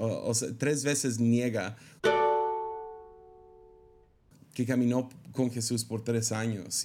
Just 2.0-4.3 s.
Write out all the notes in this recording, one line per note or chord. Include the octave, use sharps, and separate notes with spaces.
F#4 A4 D5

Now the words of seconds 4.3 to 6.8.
que caminó con Jesús por tres años.